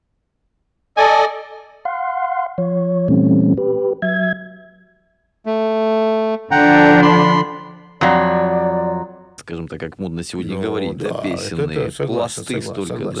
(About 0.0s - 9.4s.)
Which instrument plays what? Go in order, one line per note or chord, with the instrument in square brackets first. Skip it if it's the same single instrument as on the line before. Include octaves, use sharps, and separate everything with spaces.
[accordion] A4 D5 D#5 [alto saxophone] G#5
[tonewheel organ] F5 F#5 C6
F3 C#5
A#2 E3 G3 A3 C4 C#4
G4 B4
F#3 E5 G#6
[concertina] A3
[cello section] D3 F3 D4 [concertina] F#5 G5 A#5
[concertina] B5 C6
[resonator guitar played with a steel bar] F2 F#3 [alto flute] D5